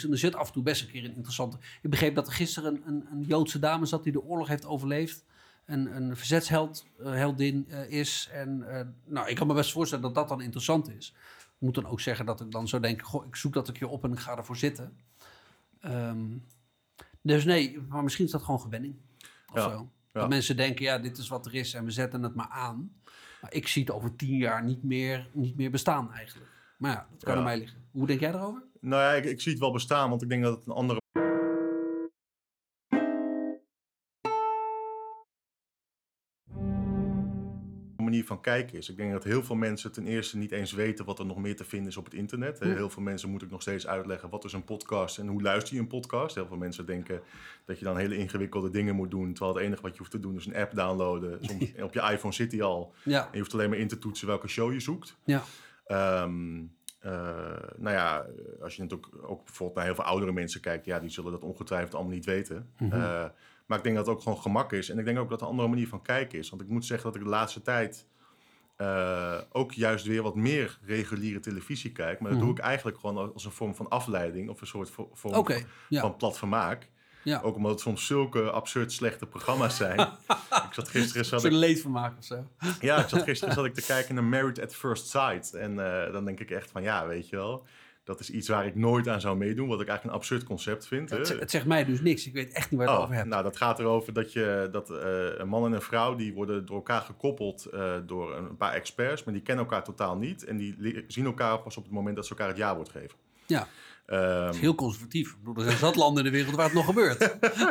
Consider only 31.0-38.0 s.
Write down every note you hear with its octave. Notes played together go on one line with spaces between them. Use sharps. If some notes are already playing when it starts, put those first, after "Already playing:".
E4 A#4 B4 D#5
C4 D4 D#4 G#4 C5 E5
A4
F#1 B1 G3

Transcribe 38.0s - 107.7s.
manier van kijken is. Ik denk dat heel veel mensen ten eerste niet eens weten wat er nog meer te vinden is op het internet. Hm. Heel veel mensen moet ik nog steeds uitleggen wat is een podcast en hoe luister je een podcast. Heel veel mensen denken dat je dan hele ingewikkelde dingen moet doen, terwijl het enige wat je hoeft te doen is een app downloaden. Soms op je iPhone zit die al Ja, en je hoeft alleen maar in te toetsen welke show je zoekt. ja, Ehm, eh, nou ja, als je natuurlijk ook bijvoorbeeld naar heel veel oudere mensen kijkt, ja, die zullen dat ongetwijfeld allemaal niet weten. Eh, maar ik denk dat het ook gewoon gemak is. En ik denk ook dat het een andere manier van kijken is. Want ik moet zeggen dat ik de laatste tijd eh, ook juist weer wat meer reguliere televisie kijk. Maar dat Mhm. doe ik eigenlijk gewoon als een vorm van afleiding of een soort vo- vorm van, ja, van plat vermaak. ja. Ook omdat het soms zulke absurd slechte programma's zijn. ik zat gisteren zat ik, leedvermaak of zo. ja, ik zat gisteren zat ik te kijken naar Married at First Sight. En eh, dan denk ik echt van ja, weet je wel. Dat is iets waar ik nooit aan zou meedoen. Wat ik eigenlijk een absurd concept vind. Het, het zegt mij dus niks. Ik weet echt niet waar het Oh, over hebt. nou, dat gaat erover dat, je, dat eh, een man en een vrouw... die worden door elkaar gekoppeld eh, door een paar experts... maar die kennen elkaar totaal niet. En die zien elkaar pas op het moment dat ze elkaar het ja-woord geven. Ja, Ehm, is heel conservatief. Ik bedoel, er zijn zat landen in de wereld waar het nog gebeurt.